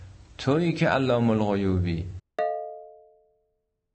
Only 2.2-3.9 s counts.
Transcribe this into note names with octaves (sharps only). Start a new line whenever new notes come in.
A4 D#5 F5